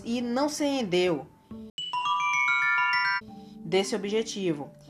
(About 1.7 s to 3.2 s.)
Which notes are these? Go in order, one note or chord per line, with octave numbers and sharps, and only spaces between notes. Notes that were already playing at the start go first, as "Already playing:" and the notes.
F#7
B5
D6
D7
C#7
F6
A6
B5
B6
G6